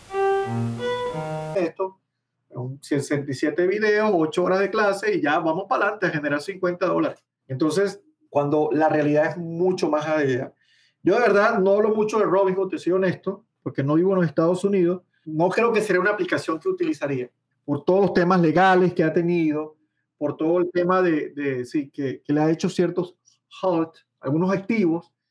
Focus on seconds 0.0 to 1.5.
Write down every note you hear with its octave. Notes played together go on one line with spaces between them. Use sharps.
G4
A#2
B4
D#3